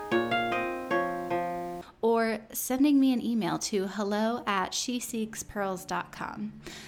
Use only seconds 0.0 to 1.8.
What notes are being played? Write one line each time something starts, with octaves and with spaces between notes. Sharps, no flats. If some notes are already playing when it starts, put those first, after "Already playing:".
Already playing: D#4 G#4
A#2 C#5
F5
C4 D#5
F3 C#5
F3